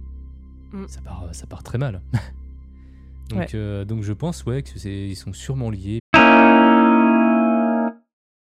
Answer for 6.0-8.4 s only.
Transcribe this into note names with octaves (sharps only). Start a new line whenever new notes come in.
A#3 C#4 D#4 E4